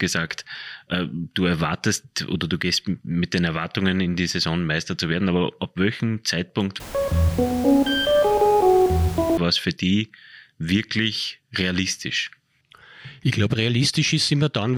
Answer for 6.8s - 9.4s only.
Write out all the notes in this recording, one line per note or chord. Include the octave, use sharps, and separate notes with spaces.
C#5
E2
B3
C#4
G6
D5
G#4
G#4
F#4
E2
E4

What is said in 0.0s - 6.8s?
gesagt, äh, du erwartest oder du gehst mit den Erwartungen in die Saison Meister zu werden, aber ab welchem Zeitpunkt